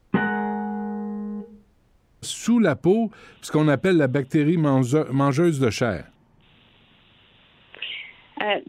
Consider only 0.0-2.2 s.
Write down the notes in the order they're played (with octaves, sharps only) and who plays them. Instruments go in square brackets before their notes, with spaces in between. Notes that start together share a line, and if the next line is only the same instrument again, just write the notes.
[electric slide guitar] G#3 G#4 A#4 F#5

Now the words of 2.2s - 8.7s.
sous la peau, ce qu'on appelle la bactérie mangeuse de chair. Euh,